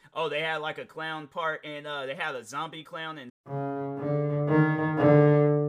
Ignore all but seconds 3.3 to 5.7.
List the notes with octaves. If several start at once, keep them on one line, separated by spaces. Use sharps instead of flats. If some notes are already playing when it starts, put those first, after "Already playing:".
C#3
D3
D#3
D3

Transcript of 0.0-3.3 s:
Oh, they had like a clown part and uh they had a zombie clown in